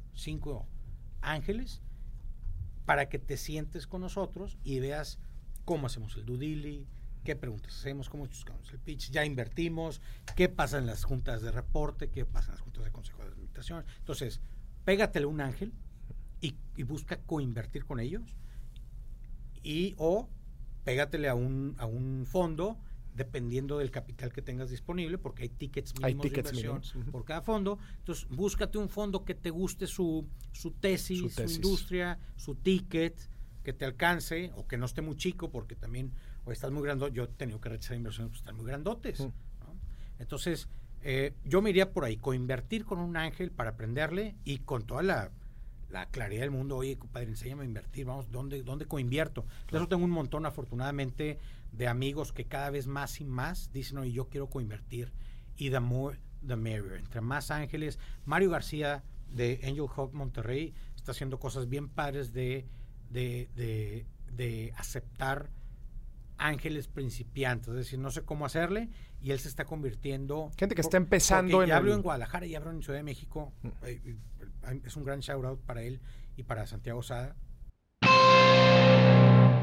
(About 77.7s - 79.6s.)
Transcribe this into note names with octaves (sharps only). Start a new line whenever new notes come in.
B1 C5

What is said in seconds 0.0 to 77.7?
cinco ángeles para que te sientes con nosotros y veas cómo hacemos el dudili, qué preguntas hacemos, cómo buscamos el pitch, ya invertimos, qué pasa en las juntas de reporte, qué pasa en las juntas de consejo de administración. Entonces, pégatele un ángel y, y busca coinvertir con ellos y o pégatele a un, a un fondo dependiendo del capital que tengas disponible, porque hay tickets mínimos de inversión por cada fondo. Entonces, búscate un fondo que te guste su, su, tesis, su, industria, su ticket, que te alcance, o que no esté muy chico, porque también, o estás muy grandote, yo he tenido que rechazar inversiones, pues están muy grandotes. Entonces, eh, yo me iría por ahí, coinvertir con un ángel para aprenderle y con toda la la claridad del mundo, oye, compadre, enséñame a invertir, vamos, ¿dónde, dónde coinvierto? Eso tengo un montón, afortunadamente, de amigos que cada vez más y más dicen, oye, yo quiero coinvertir. Y the more, the merrier. Entre más ángeles. Mario García de Angel Hub Monterrey está haciendo cosas bien padres de, de, de, de aceptar ángeles principiantes, es decir, no sé cómo hacerle y él se está convirtiendo. Gente que está empezando en. Ya hablo en Guadalajara, ya hablo en Ciudad de México. Mm. Eh, es un gran shout out para él y para Santiago Sada